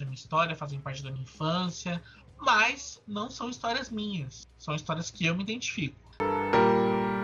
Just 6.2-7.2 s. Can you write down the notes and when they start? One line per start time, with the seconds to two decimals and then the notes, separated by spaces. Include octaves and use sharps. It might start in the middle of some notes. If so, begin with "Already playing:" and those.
Already playing: G2 E3 G3 A4 A#4
6.53 A#2 G3 A#4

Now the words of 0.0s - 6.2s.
minha história, fazem parte da minha infância, mas não são histórias minhas, são histórias que eu me identifico.